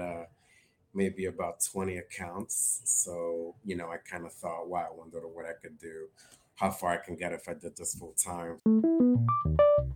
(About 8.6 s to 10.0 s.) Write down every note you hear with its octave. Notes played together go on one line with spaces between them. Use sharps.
A3
E4
B3
A#2
D6
D#2
D5
C2